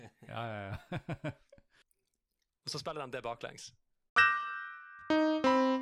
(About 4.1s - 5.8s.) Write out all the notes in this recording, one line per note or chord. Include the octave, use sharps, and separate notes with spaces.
D6 E6 F#6 G6 A#6 E7
D#4
C4 B5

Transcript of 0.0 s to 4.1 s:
Ja, ja, ja. Og så spiller de det baklengs.